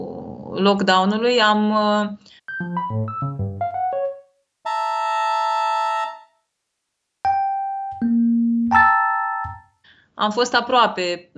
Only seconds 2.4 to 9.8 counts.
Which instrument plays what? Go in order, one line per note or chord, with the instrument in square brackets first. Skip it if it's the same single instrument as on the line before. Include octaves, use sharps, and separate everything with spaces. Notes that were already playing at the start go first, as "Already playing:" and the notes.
[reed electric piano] G6
F3
B5
A2
E6
C#3
G2
F5
F#5
C#5
[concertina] E5 A5 A#5
[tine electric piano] G5
A#3
G5 A5 A#5 E6 A6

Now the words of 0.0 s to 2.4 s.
lockdown-ului, am, uh,